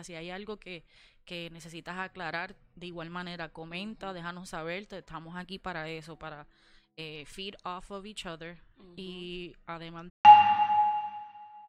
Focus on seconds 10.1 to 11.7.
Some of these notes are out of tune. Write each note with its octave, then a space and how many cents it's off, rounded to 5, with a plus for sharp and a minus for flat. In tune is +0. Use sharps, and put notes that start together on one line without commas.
G#5 +20